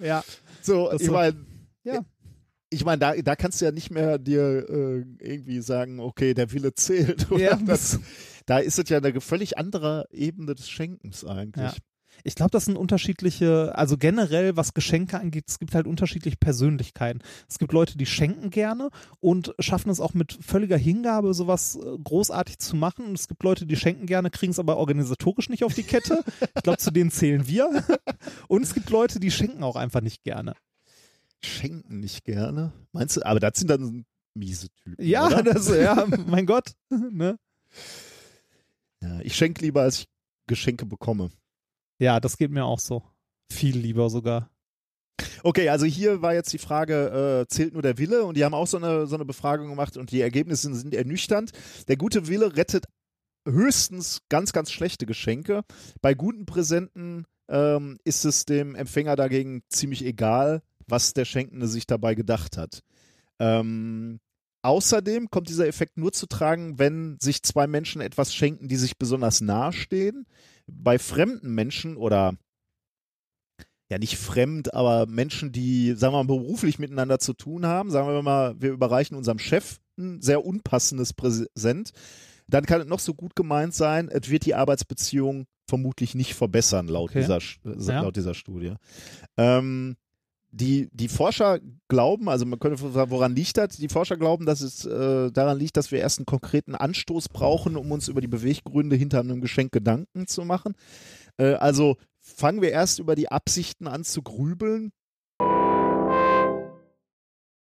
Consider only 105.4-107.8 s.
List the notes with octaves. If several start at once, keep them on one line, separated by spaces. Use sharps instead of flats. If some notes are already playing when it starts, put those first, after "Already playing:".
Already playing: F2 C3 E3 G3 B4
C5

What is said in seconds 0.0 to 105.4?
Ja. So, Das ich so- meine, Ja. ich meine, da, da kannst du ja nicht mehr dir äh, irgendwie sagen, okay, der Wille zählt. Oder Ja. das, da ist es ja eine völlig andere Ebene des Schenkens eigentlich. Ich glaube, das sind unterschiedliche, also generell, was Geschenke angeht, es gibt halt unterschiedliche Persönlichkeiten. Es gibt Leute, die schenken gerne und schaffen es auch mit völliger Hingabe, sowas äh, großartig zu machen. Und es gibt Leute, die schenken gerne, kriegen es aber organisatorisch nicht auf die Kette. Ich glaube, zu denen zählen wir. Und es gibt Leute, die schenken auch einfach nicht gerne. Schenken nicht gerne. Meinst du? Aber das sind dann miese Typen. Ja, oder? das, ja, mein Gott. Ne? ja ich schenke lieber, als ich Geschenke bekomme. Ja, das geht mir auch so. Viel lieber sogar. Okay, also hier war jetzt die Frage, äh, zählt nur der Wille? Und die haben auch so eine, so eine Befragung gemacht und die Ergebnisse sind ernüchternd. Der gute Wille rettet höchstens ganz, ganz schlechte Geschenke. Bei guten Präsenten ähm, ist es dem Empfänger dagegen ziemlich egal, was der Schenkende sich dabei gedacht hat. Ähm, außerdem kommt dieser Effekt nur zu tragen, wenn sich zwei Menschen etwas schenken, die sich besonders nahestehen. Bei fremden Menschen oder ja nicht fremd, aber Menschen, die, sagen wir mal, beruflich miteinander zu tun haben, sagen wir mal, wir überreichen unserem Chef ein sehr unpassendes Präsent, dann kann es noch so gut gemeint sein, es wird die Arbeitsbeziehung vermutlich nicht verbessern, laut, Okay. dieser, äh, Ja. laut dieser Studie. Ähm, die, die Forscher glauben, also man könnte fragen, woran liegt das? Die Forscher glauben, dass es äh, daran liegt, dass wir erst einen konkreten Anstoß brauchen, um uns über die Beweggründe hinter einem Geschenk Gedanken zu machen. Äh, also fangen wir erst über die Absichten an zu grübeln